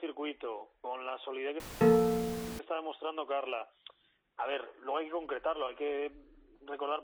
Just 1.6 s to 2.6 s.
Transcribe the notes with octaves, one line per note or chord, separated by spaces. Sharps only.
F3 A#3 A4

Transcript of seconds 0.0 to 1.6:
circuito, con la solidez que